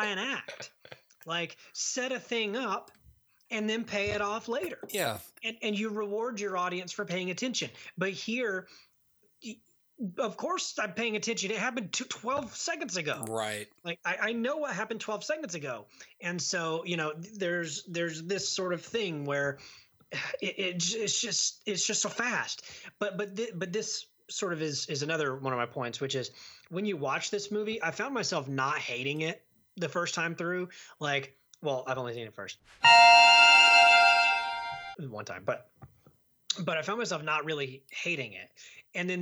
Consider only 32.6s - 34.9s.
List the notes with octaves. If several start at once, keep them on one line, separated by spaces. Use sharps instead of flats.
F5 G5 A#5 F6 E7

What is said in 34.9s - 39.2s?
one time, but but I found myself not really hating it. And then